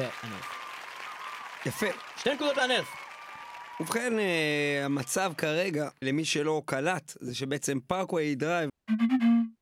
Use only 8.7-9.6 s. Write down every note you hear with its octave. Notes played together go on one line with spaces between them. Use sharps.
A3
A#3
C4
A#3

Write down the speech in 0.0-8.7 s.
Unearth. יפה. שתי נקודות ל Unearth. ובכן, אה, המצב כרגע, למי שלא קלט, זה שבעצם Parkway Drive